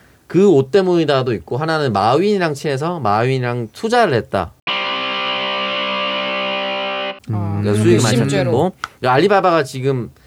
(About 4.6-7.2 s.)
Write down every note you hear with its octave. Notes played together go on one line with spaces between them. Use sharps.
G3 C4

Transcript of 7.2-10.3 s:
그러니까 수익을 많이 욕심죄로. 찾고 알리바바가 지금